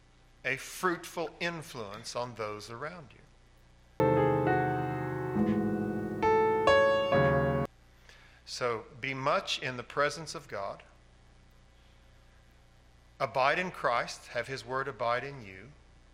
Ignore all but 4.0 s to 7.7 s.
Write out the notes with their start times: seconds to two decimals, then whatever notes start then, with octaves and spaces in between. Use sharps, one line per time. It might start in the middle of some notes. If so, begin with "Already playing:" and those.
Already playing: E2 C3 D#3 G#3 A4 C5
4.17 G#4
4.47 F#4
5.35 A1 G#2 E3 G#3
6.22 A4
6.67 C#5
7.11 D#2 C#3 F#3 C#5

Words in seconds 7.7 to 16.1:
So be much in the presence of God. Abide in Christ, have his word abide in you.